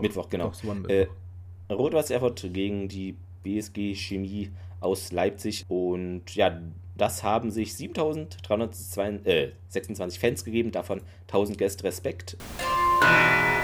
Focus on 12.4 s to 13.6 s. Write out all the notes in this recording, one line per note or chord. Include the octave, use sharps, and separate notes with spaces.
F4 C5 D5
G#2 B2 E3 F#6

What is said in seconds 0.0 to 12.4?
Mittwoch, genau. Doch, ein Äh, Mittwoch. Rot-Weiß Erfurt gegen die BSG Chemie aus Leipzig. Und ja, das haben sich 7.326 Fans gegeben, davon 1000 Gäste Respekt.